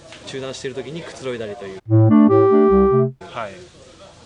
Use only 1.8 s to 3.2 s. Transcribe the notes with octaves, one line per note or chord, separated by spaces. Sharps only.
A2
A3 D4
A2 G4
A3 D4
C2
C3 A3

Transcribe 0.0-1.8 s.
中断している時にくつろいだりという。